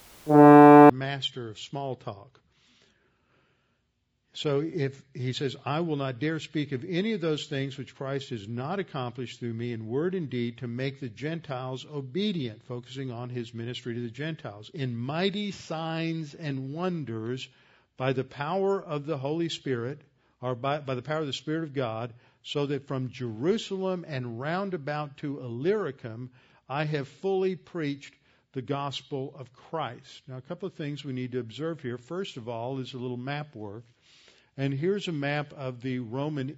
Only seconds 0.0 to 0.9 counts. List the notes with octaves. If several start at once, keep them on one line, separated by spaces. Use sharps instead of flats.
D3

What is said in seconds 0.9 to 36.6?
master of small talk. So if he says, I will not dare speak of any of those things which Christ has not accomplished through me in word and deed to make the Gentiles obedient, focusing on his ministry to the Gentiles, in mighty signs and wonders, by the power of the Holy Spirit, or by, by the power of the Spirit of God, so that from Jerusalem and round about to Illyricum I have fully preached the gospel of Christ. Now, a couple of things we need to observe here. First of all is a little map work. And here's a map of the Roman